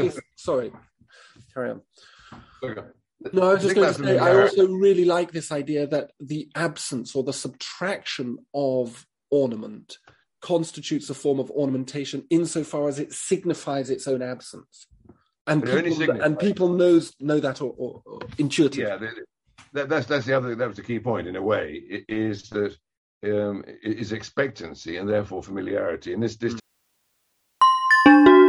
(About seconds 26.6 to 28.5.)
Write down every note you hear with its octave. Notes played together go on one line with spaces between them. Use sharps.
C6
A6
D4
F#4